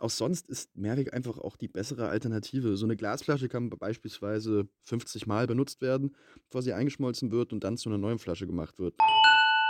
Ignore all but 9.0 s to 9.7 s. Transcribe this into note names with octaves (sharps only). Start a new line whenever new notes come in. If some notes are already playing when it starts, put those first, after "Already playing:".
Already playing: A5
F#7
F#6 E7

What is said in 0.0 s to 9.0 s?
Auch sonst ist Mehrweg einfach auch die bessere Alternative. So eine Glasflasche kann beispielsweise 50 Mal benutzt werden, bevor sie eingeschmolzen wird und dann zu einer neuen Flasche gemacht wird.